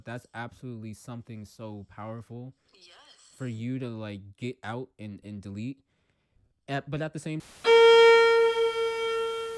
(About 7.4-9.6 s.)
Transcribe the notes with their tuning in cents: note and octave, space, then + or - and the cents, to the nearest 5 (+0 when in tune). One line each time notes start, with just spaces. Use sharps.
A#4 -20
A#4 -40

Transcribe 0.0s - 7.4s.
that's absolutely something so powerful Yes. for you to like get out and, and delete. At, but at the same